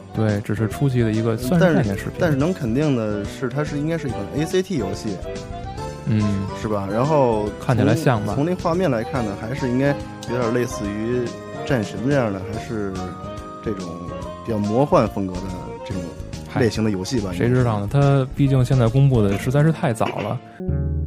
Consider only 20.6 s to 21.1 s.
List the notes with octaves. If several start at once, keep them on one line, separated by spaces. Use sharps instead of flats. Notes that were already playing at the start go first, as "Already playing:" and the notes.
Already playing: F#3
D#2 C#3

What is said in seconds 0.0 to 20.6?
对，只是初期的一个算是概念视频。但是能肯定的是，它是应该是一款 ACT 游戏，嗯，是吧？然后看起来像吧？从那画面来看呢，还是应该有点类似于战神这样的，还是这种比较魔幻风格的。这种类型的游戏吧，谁知道呢？它毕竟现在公布的实在是太早了，